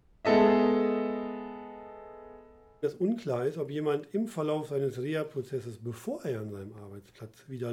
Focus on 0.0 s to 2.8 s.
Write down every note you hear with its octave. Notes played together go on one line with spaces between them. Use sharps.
G#3 B3 A4 D#5 E5